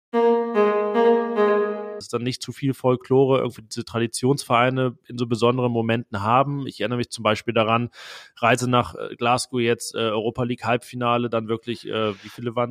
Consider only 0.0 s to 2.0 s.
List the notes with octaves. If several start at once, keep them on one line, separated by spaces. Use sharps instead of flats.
A#3
G#3
A#3
G#3